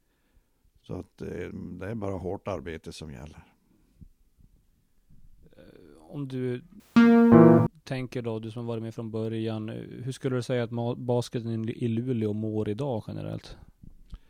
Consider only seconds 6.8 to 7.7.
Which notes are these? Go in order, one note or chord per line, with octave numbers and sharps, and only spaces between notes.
A#3
A#2 E3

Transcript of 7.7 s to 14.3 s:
tänker då, du som varit med från början, hur skulle du säga att basketen i Luleå mår idag generellt?